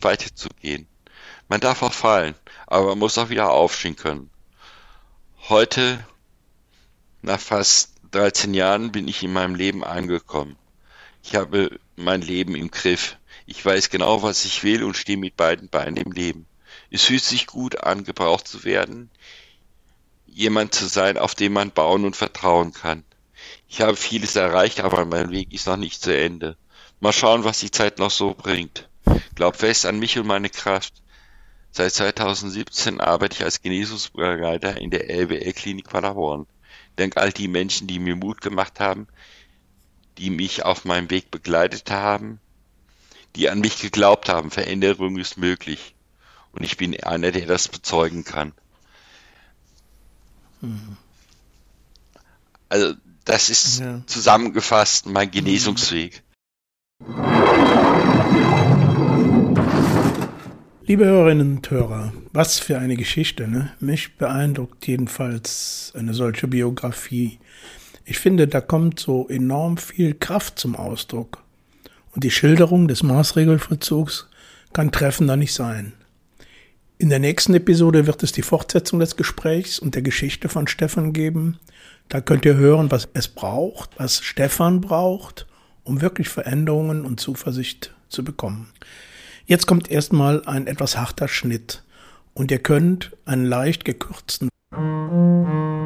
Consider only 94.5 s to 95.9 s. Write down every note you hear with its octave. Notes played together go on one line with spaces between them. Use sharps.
D#3
F3
D#3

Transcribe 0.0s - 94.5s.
weiterzugehen. Man darf auch fallen, aber man muss auch wieder aufstehen können. Heute, nach fast 13 Jahren, bin ich in meinem Leben angekommen. Ich habe mein Leben im Griff. Ich weiß genau, was ich will und stehe mit beiden Beinen im Leben. Es fühlt sich gut an, gebraucht zu werden, jemand zu sein, auf den man bauen und vertrauen kann. Ich habe vieles erreicht, aber mein Weg ist noch nicht zu Ende. Mal schauen, was die Zeit noch so bringt. Glaub fest an mich und meine Kraft. Seit 2017 arbeite ich als Genesungsbegleiter in der LWL-Klinik Paderborn. Denk all die Menschen, die mir Mut gemacht haben, die mich auf meinem Weg begleitet haben, die an mich geglaubt haben, Veränderung ist möglich. Und ich bin einer, der das bezeugen kann. Mhm. Also, das ist ja. zusammengefasst mein Genesungsweg. Liebe Hörerinnen und Hörer, was für eine Geschichte, ne? Mich beeindruckt jedenfalls eine solche Biografie. Ich finde, da kommt so enorm viel Kraft zum Ausdruck. Und die Schilderung des Maßregelvollzugs kann treffender nicht sein. In der nächsten Episode wird es die Fortsetzung des Gesprächs und der Geschichte von Stefan geben. Da könnt ihr hören, was es braucht, was Stefan braucht, um wirklich Veränderungen und Zuversicht zu bekommen. Jetzt kommt erstmal ein etwas harter Schnitt und ihr könnt einen leicht gekürzten